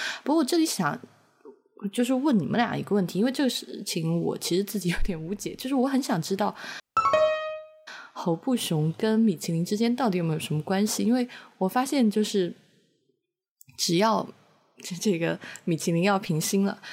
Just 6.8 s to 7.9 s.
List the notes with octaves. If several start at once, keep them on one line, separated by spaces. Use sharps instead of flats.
E6
C#6
D#5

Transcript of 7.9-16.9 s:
侯不雄跟米其林之间到底有没有什么关系？因为我发现就是只要。这这个米其林要评星了，